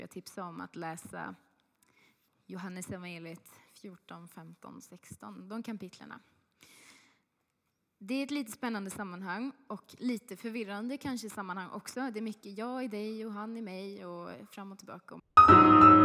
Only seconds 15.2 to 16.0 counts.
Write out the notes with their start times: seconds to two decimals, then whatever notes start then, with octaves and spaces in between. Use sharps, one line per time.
15.37 D#6
15.48 G#2 F#3 E6
15.81 E6